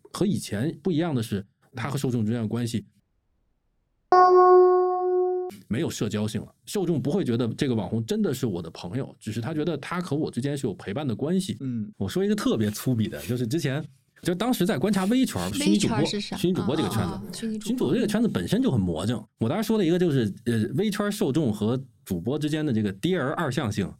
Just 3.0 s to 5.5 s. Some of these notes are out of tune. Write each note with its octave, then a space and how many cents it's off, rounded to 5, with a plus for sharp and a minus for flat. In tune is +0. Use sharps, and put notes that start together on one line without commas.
F#4 -25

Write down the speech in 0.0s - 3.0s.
和以前不一样的是。他和受众之间的关系